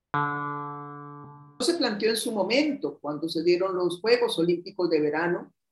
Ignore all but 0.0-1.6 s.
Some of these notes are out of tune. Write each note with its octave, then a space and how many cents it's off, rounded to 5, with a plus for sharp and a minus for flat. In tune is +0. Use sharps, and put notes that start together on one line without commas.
D3 -25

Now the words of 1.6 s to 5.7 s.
se planteó en su momento cuando se dieron los Juegos Olímpicos de verano